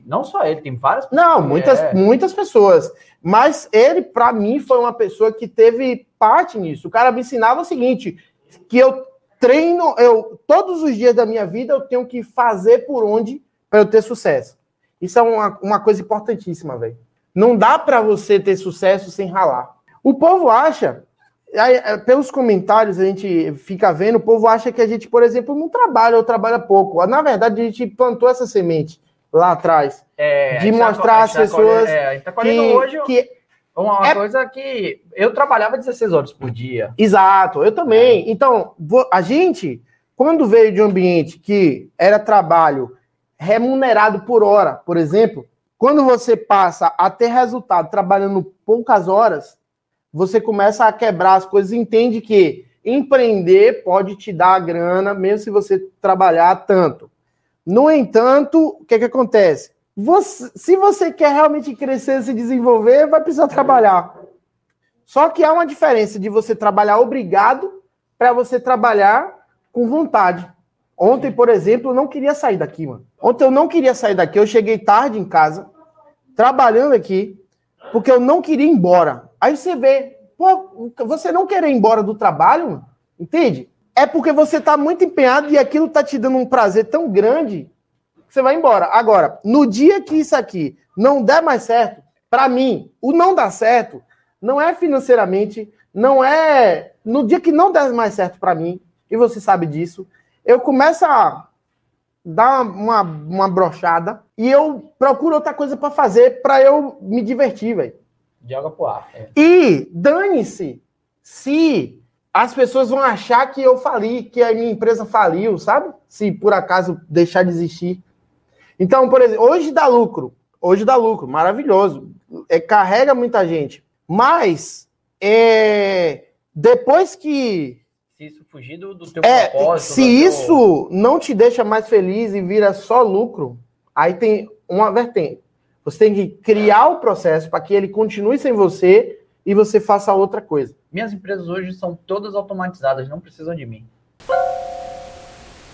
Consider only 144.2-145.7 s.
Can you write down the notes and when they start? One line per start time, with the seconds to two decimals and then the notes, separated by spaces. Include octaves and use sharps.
144.29 C5 C#5 F5 F#5